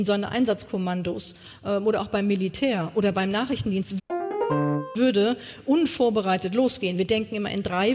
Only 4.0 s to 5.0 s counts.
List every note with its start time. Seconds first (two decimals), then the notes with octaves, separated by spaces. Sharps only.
4.10 F4
4.20 G4
4.31 G#4
4.41 A#4
4.50 D3 C5